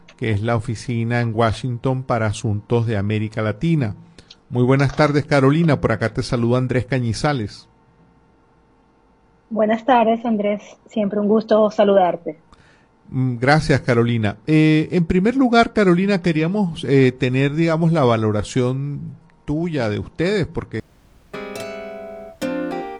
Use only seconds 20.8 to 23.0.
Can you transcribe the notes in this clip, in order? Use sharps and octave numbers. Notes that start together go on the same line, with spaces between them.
G3 G#3 C4
E5 F#5
F3 C4 D4 F4
A#3 G4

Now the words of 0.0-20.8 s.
que es la oficina en Washington para asuntos de América Latina. Muy buenas tardes, Carolina. Por acá te saluda Andrés Cañizales. Buenas tardes, Andrés. Siempre un gusto saludarte. Mm, Gracias, Carolina. Eh, en primer lugar, Carolina, queríamos eh, tener, digamos, la valoración tuya de ustedes, porque